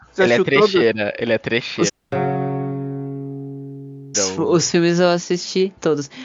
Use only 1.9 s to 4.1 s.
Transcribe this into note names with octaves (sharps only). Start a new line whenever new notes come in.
C#3 F#3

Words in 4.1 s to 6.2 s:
Os, o... os filmes eu assisti todos.